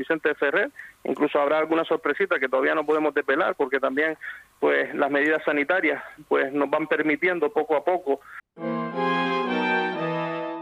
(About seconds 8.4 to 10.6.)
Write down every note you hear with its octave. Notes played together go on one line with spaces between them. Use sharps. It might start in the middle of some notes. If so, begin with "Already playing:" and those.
E3 A#3 C5
F3 C4 G4 G#4 G#5 C6
F#3 B3 D#4 A#4 G5 A5
E3 E4 D#5 A5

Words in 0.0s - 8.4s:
Vicente de Ferrer. Incluso habrá alguna sorpresita que todavía no podemos desvelar porque también pues las medidas sanitarias pues nos van permitiendo poco a poco